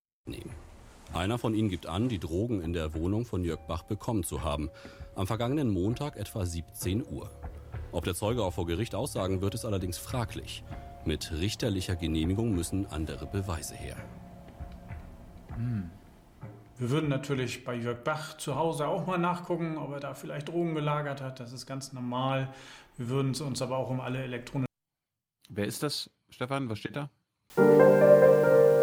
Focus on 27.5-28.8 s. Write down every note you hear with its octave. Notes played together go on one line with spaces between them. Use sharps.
D3 G3 A#3 D4 A#4
C5
D5
C5
A#4